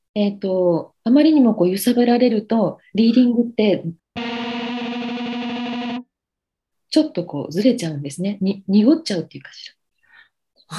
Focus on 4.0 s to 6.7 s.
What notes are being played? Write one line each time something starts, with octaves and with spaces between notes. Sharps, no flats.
A#3 B3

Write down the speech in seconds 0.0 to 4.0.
えっと、あまりにもこう揺さぶられると、リーディングって